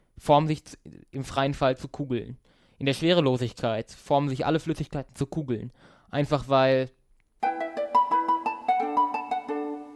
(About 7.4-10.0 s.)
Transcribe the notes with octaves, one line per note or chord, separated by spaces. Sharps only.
E4 B4 G5
E5
D5
B5
E4 B4 B5
B5
A5
F#5
D4 A4 G5
B5
A5
F#5
D4 A4